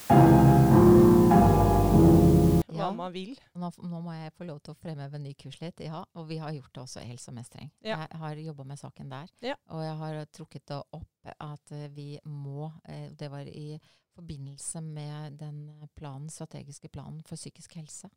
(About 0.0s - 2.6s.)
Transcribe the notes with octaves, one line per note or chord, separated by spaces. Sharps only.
C#2 C3 E3 F5 G#5
A#1 G#2 F3
G#1 G2 G3 F5 G#5
F2 C#3 E3 G#3